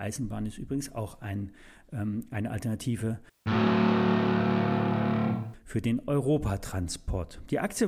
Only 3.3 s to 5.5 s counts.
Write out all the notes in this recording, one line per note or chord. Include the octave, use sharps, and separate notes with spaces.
A2 F#3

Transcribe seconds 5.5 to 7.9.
für den Europatransport. Die Aktie